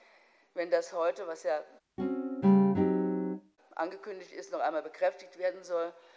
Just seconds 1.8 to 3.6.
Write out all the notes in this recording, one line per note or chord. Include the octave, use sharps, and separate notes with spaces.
C4 C#4 F#4
C#3 G3 A3
F#3 C4 D#4 G4